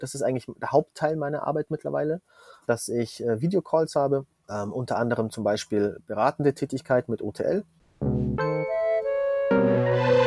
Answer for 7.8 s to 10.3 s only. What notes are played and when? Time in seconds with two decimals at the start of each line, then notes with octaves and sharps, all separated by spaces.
8.02 C#2 B2
8.38 D#3 A4 C5 C#7
8.68 E5
9.04 C#5
9.51 B2 G3 C4 A#4
9.86 B4 C5 A5 A#5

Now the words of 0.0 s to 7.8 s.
Das ist eigentlich der Hauptteil meiner Arbeit mittlerweile, dass ich äh, Videocalls habe, ähm, unter anderem zum Beispiel beratende Tätigkeit mit OTL,